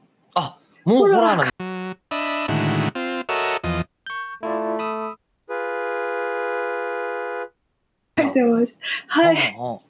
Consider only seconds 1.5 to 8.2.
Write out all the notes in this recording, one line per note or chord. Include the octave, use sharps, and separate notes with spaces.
F#3
D4 D#5 E5 B5
A2 D3 D#3 G#3 E4 F#4
C4 F4
F#4 A4 A#4 C#5 D#5 E5
E2 F3 D#5
C#6 G6
A3 E4 F4 D5
B5 D#6 E6
F4 G#4 B4